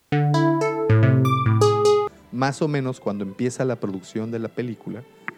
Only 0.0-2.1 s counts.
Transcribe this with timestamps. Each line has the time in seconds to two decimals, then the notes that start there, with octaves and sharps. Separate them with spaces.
0.12 D3
0.34 E4
0.61 A4
0.90 A2
1.03 C3
1.25 D6
1.46 A2
1.61 G#4
1.85 G#4